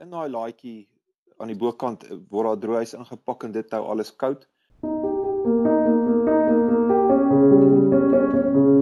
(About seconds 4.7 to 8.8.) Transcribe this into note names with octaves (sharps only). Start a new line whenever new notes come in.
D#4
G4
G4
A#3
D#4
A#3
A#3
D#4
A#3
A#3
G4
C#4
C#3
G3
G3
C#4
C#4
C#4
C#3